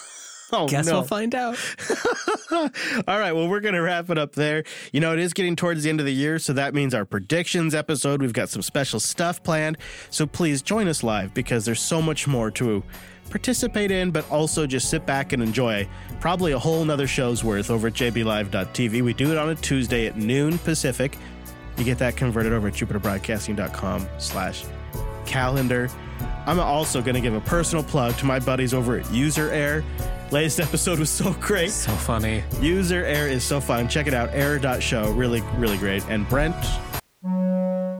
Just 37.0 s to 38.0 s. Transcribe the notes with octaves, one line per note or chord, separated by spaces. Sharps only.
F#3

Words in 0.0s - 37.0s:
Oh, Guess no. we'll find out. All right. Well, we're going to wrap it up there. You know, it is getting towards the end of the year, so that means our predictions episode. We've got some special stuff planned. So please join us live because there's so much more to participate in, but also just sit back and enjoy probably a whole nother show's worth over at jblive.tv. We do it on a Tuesday at noon Pacific. You get that converted over at jupiterbroadcasting.com slash calendar. I'm also going to give a personal plug to my buddies over at User Error. Latest episode was so great. So funny. User Error is so fun. Check it out. Error.show. Really, really great. And Brent,